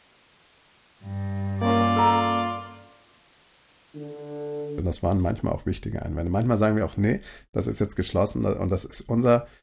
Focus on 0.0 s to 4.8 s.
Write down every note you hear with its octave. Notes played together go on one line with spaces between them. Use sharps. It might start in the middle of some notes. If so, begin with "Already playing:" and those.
G2
A#3 C#4 F4 D5
A4 A#5
D3